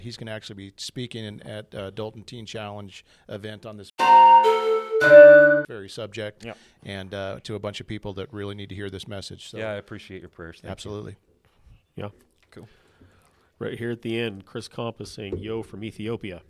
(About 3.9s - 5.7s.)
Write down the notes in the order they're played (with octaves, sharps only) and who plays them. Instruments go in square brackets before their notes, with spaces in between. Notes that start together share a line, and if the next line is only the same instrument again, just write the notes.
[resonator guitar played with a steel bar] A3 F#4 C5 [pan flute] A#5
[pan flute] A4
[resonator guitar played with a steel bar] D3 D#4 D5 [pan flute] F#6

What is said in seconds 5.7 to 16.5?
very subject, Yep. and uh, to a bunch of people that really need to hear this message. So, yeah, I appreciate your prayers. Thank you. absolutely. Yeah. Cool. Right here at the end, Chris Comp is saying "Yo" from Ethiopia.